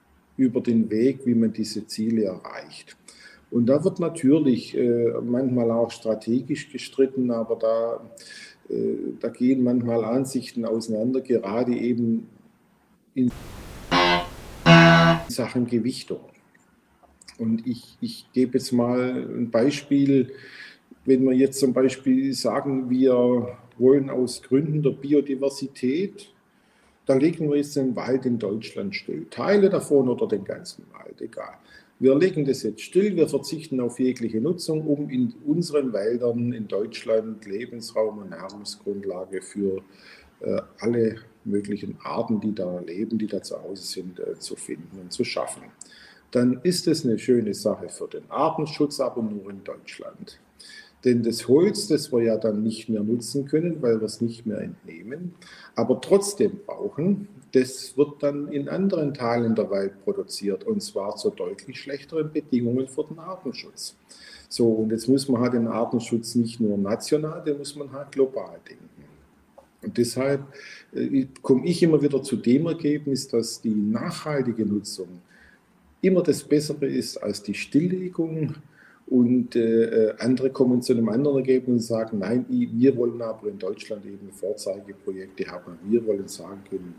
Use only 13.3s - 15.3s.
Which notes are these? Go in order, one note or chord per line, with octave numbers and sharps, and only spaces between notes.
F2 F3
E2 E3